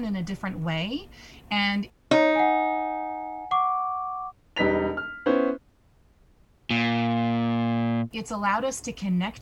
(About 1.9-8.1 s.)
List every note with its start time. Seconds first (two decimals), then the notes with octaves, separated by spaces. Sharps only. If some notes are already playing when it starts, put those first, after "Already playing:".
2.11 D#4 C#5
2.35 F#5 G#5
3.51 F#5 C#6 D6
4.56 E1 G3 D#4 B4 B6 F7
4.97 F6
5.26 B3 C#4 E4 C5
6.71 A#2